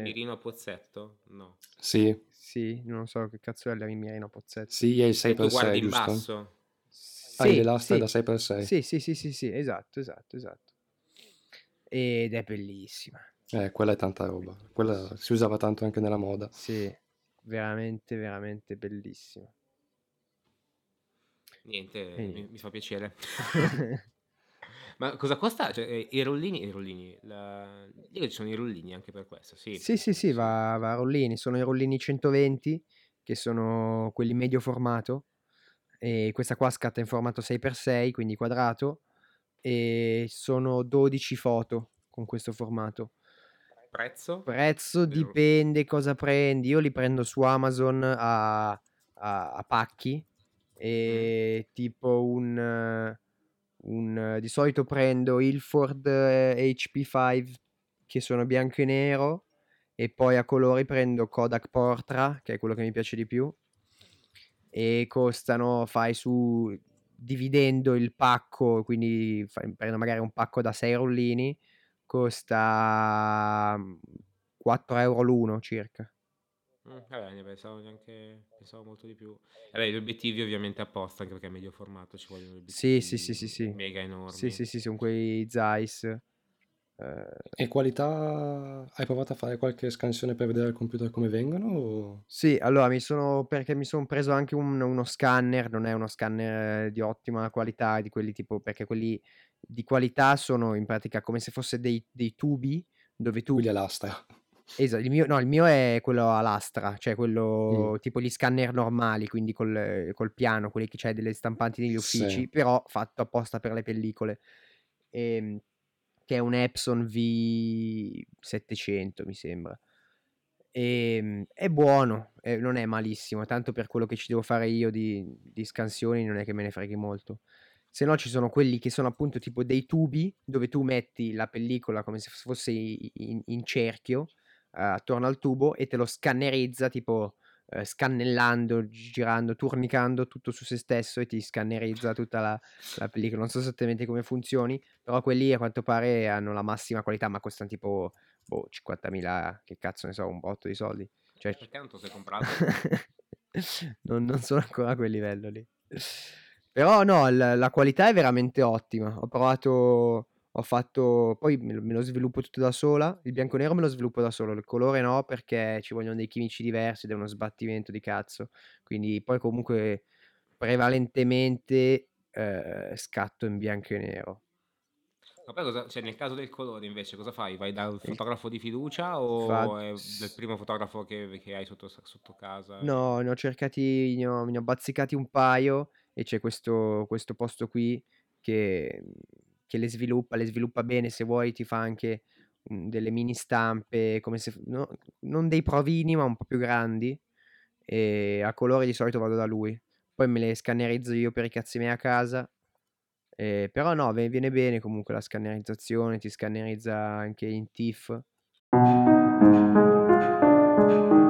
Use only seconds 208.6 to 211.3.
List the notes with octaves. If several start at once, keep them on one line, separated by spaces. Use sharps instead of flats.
B2
D#4
G#2
G#3
F4
D4
G#3
D#3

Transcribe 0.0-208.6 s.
Mirino Pozzetto? No. Sì. Sì, non so che cazzo è il Mirino Pozzetto. Sì, è il 6x6, tu guardi in basso. Sì, ah, le lastre sì. da 6x6. Sì, sì, sì, sì, sì, esatto, esatto, esatto. Ed è bellissima. Eh, quella è tanta roba. Quella si usava tanto anche nella moda. Sì veramente, veramente bellissimo. Niente, mi, mi, fa piacere. Ma cosa costa? Cioè, eh, i rollini, i rollini, la... Dico ci sono i rollini anche per questo, sì. Sì, sì, sì, va, va a rollini, sono i rollini 120 che sono quelli medio formato e questa qua scatta in formato 6x6, quindi quadrato e sono 12 foto con questo formato Prezzo? Prezzo dipende cosa prendi. Io li prendo su Amazon a, a, a pacchi e mm. tipo un, un, di solito prendo il Ford HP5 che sono bianco e nero e poi a colori prendo Kodak Portra che è quello che mi piace di più e costano fai su dividendo il pacco quindi fai, prendo magari un pacco da 6 rollini costa 4 euro l'uno circa. Mm, vabbè, ne pensavo neanche pensavo molto di più. Vabbè, gli obiettivi ovviamente apposta, anche perché è medio formato, ci vogliono obiettivi sì, sì, sì, sì, sì. mega enormi. Sì, sì, sì, sono quei Zeiss. Eh... E qualità? Hai provato a fare qualche scansione per vedere al computer come vengono? O... Sì, allora mi sono perché mi sono preso anche un, uno scanner, non è uno scanner di ottima qualità, di quelli tipo perché quelli di qualità sono in pratica come se fosse dei, dei tubi dove tu... Quelli a lastra. Esatto, il mio, no, il mio è quello a lastra, cioè quello mm. tipo gli scanner normali, quindi col, col, piano, quelli che c'è delle stampanti negli uffici, sì. però fatto apposta per le pellicole. E, ehm, che è un Epson V700, mi sembra. E, ehm, è buono, è, non è malissimo, tanto per quello che ci devo fare io di, di scansioni non è che me ne freghi molto se no ci sono quelli che sono appunto tipo dei tubi dove tu metti la pellicola come se fosse in, in cerchio attorno al tubo e te lo scannerizza tipo eh, scannellando, girando, turnicando tutto su se stesso e ti scannerizza tutta la, la, pellicola. Non so esattamente come funzioni, però quelli a quanto pare hanno la massima qualità, ma costano tipo boh, 50.000, che cazzo ne so, un botto di soldi. Cioè, Perché non te sei comprato? non, non sono ancora a quel livello lì. Però no, la, la qualità è veramente ottima. Ho provato ho fatto poi me lo, sviluppo tutto da sola il bianco e nero me lo sviluppo da solo il colore no perché ci vogliono dei chimici diversi ed è uno sbattimento di cazzo quindi poi comunque prevalentemente eh, scatto in bianco e nero ma poi cosa, cioè nel caso del colore invece cosa fai? Vai dal fotografo di fiducia o Fa... è del primo fotografo che, che hai sotto, sotto, casa? No, ne ho cercati, ne ho, ne ho bazzicati un paio e c'è questo, questo posto qui che che le sviluppa, le sviluppa bene, se vuoi ti fa anche um, delle mini stampe, come se, no, non dei provini ma un po' più grandi, e a colori di solito vado da lui, poi me le scannerizzo io per i cazzi miei a casa, eh, però no, viene bene comunque la scannerizzazione, ti scannerizza anche in TIFF,